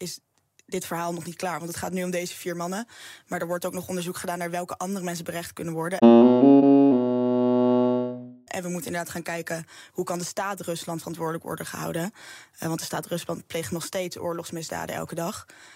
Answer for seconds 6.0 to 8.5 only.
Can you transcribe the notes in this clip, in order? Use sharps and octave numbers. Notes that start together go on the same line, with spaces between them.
A#2
B2
C#3
C#3
B2